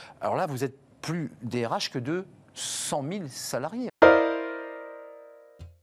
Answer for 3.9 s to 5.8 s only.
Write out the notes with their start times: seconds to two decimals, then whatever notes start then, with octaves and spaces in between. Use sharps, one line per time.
4.02 E4 A#4 C5 D5 D#5 F5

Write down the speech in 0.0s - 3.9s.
Alors là, vous êtes plus DRH que de 100 000 salariés,